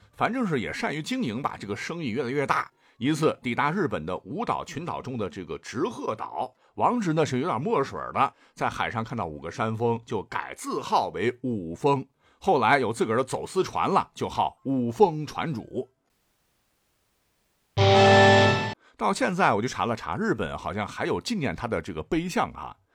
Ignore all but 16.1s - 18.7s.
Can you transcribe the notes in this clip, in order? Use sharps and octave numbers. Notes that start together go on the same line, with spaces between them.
G#2 B2 G3
A4 E5 A5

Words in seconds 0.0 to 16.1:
反正是也善于经营吧，这个生意越来越大。一次抵达日本的五岛群岛中的这个直鹤岛，王直呢是有点墨水的，在海上看到五个山峰，就改字号为五峰。后来有自个儿的走私船了，就号五峰船主。